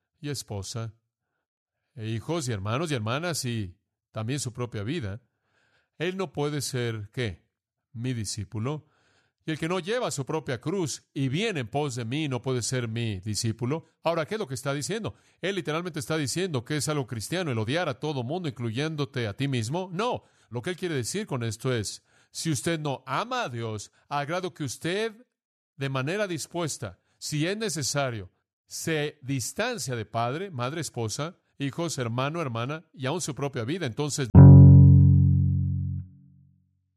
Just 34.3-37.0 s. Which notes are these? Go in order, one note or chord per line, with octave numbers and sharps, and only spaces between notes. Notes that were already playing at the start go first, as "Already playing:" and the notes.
F#2 C#3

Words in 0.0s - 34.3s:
y esposa, e hijos y hermanos y hermanas y también su propia vida, él no puede ser, ¿qué? Mi discípulo. Y el que no lleva su propia cruz y viene en pos de mí no puede ser mi discípulo. Ahora, ¿qué es lo que está diciendo? Él literalmente está diciendo que es algo cristiano el odiar a todo mundo, incluyéndote a ti mismo. No, lo que él quiere decir con esto es, si usted no ama a Dios, agrado que usted de manera dispuesta, si es necesario, se distancia de padre, madre, esposa, hijos, hermano, hermana y aún su propia vida, entonces